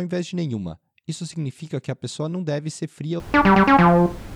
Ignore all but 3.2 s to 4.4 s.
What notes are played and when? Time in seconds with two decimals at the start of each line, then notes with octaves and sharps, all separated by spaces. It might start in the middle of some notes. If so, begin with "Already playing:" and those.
3.34 D4
3.45 G3
3.56 G3
3.67 C#4
3.79 F3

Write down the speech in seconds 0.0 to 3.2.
invés de nenhuma. Isso significa que a pessoa não deve ser fria